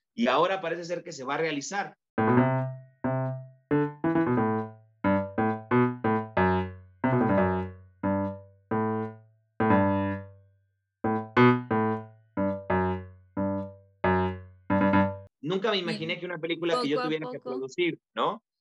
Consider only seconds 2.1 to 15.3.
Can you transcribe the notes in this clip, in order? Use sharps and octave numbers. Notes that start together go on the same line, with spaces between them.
A2
B2
C3
C3
D3
E3
E3
B2
A2
G2
A2
B2
A2
F#2
C3
B2
A2
G2
F#2
G2
A2
A2
G2
A2
B2
A2
G2
F#2
G2
F#2
G2
G2
G2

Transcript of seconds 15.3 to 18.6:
Nunca me imaginé que una película que yo tuviera que producir, ¿no?